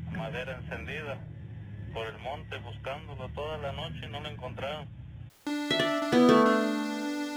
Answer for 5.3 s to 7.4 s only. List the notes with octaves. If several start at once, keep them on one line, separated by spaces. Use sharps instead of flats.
D4
E5
D5
D4
B3 E4
A3
D4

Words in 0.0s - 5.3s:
madera encendida por el monte buscándolo toda la noche y no lo encontraron.